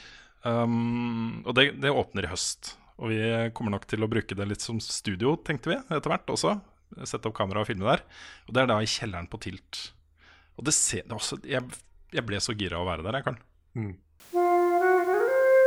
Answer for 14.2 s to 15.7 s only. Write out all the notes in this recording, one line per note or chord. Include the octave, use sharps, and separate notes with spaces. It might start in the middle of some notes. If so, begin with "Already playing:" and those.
F4
F#4
F4
F#4
G#4
A#4
C5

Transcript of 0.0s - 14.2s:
Um, og det, det åpner i høst. Og vi kommer nok til å bruke det litt som studio, tenkte vi, etter hvert også. Sette opp kamera og filme der. Og det er da i kjelleren på Tilt. Og det ser, det også, jeg, jeg ble så gira av å være der, jeg, Karl.